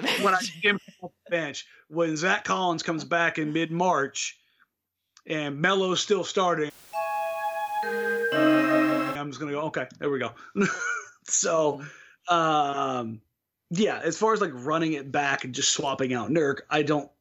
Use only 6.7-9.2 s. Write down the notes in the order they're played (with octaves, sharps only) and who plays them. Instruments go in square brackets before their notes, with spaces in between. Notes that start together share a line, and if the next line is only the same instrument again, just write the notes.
[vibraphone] E5 C#6 [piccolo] G#5
[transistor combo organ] G#3 [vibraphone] A#4 [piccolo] G6
[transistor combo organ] C#3 C4 E6 [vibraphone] D#4 E5 [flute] D#5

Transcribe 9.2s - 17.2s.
I'm just gonna go okay, there we go. so, um, yeah, as far as like running it back and just swapping out Nurk, I don't